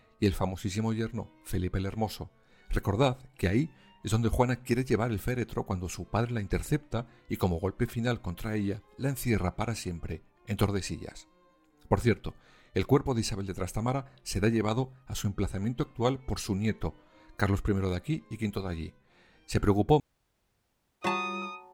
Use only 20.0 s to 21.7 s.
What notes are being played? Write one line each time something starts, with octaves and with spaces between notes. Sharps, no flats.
G3 F4 F#4 C#5 F#5 A5 A#5 D#6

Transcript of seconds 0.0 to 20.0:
y el famosísimo yerno Felipe el Hermoso. Recordad que ahí es donde Juana quiere llevar el féretro cuando su padre la intercepta y como golpe final contra ella la encierra para siempre en Tordesillas. Por cierto, el cuerpo de Isabel de Trastamara será llevado a su emplazamiento actual por su nieto, Carlos I de aquí y V de allí. Se preocupó